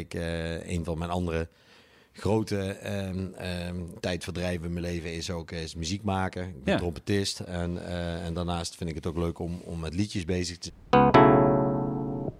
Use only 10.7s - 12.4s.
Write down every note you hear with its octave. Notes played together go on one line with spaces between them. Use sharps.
C#2 B3
B1 C#3 F#3 A3 E4